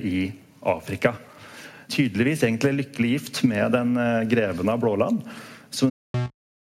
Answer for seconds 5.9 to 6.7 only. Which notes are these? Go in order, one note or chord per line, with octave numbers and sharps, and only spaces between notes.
B2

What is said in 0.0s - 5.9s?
i Afrika. tydeligvis egentlig lykkelig gift med den eh, greven av Blåland, som